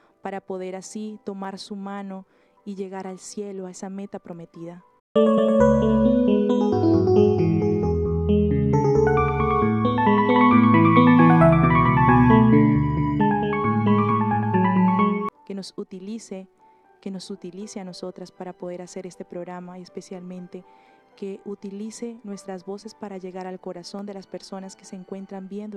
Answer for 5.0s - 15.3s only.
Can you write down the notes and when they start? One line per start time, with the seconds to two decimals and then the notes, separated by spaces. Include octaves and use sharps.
5.16 A3 D5
5.26 C#5
5.38 A3 D5
5.48 C#5
5.60 C#2 B4
5.82 A3
6.05 B3
6.28 G#3
6.49 B3 B4
6.61 G#4
6.72 G#2 F#4
6.83 E4
6.94 F#2 F#4
7.07 F#4
7.16 G#3 G#4
7.38 E3 F#4
7.61 E3 G#4
7.83 E2 G#4
8.05 E2
8.29 G#3
8.51 C#3
8.73 D3 A4
8.84 G#4
8.95 D2 A4
9.07 F#5
9.17 D2 D6
9.28 D6
9.40 D2 C#6
9.51 C#6
9.62 A2
9.85 B3
9.98 A5
10.06 G#3 B5
10.18 B5
10.29 B3 C#6
10.36 B5
10.41 C#6
10.51 A2 D6
10.63 C#6
10.74 E3 B5
10.85 D6
10.96 B3 C#6
11.07 A5
11.19 E3 G#5
11.30 F#5
11.41 C#2 E5
11.52 D6
11.63 B2 D6
11.70 B5
11.75 C#6
11.85 C#2 B5
11.97 A5
12.08 B2 G#5
12.30 A3 B5
12.53 D3
12.75 D2
12.97 D3
13.20 G#3 A5
13.31 G#5
13.43 G#3
13.53 C#6
13.64 A2 C#6
13.86 G#3 B5
13.98 D6
14.09 A2 C#6
14.21 A5
14.31 A2 G#5
14.43 G#5
14.54 F#3 A5
14.64 B5
14.76 F#3 B5
14.88 C#6
14.99 G#3 C#6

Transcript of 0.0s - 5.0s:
para poder así tomar su mano y llegar al cielo, a esa meta prometida.